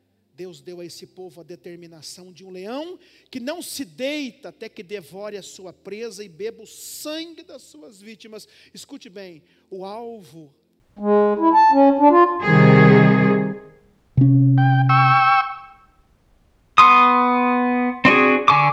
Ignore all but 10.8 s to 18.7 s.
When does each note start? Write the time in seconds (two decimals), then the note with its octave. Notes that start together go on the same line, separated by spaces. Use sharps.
10.99 G#3
11.39 E4
11.54 A5
11.72 C#4
11.99 D4
12.11 F4
12.42 C3 D#3 G3 G#4
14.17 C3 C#4
14.58 G5
14.89 G5 C#6 E6
16.78 B3 C6 D#6
18.05 C4 D4 F#4 G#4
18.48 D3 G#5 C#6 D6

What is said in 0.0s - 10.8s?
Deus deu a esse povo a determinação de um leão que não se deita até que devore a sua presa e beba o sangue das suas vítimas. Escute bem: o alvo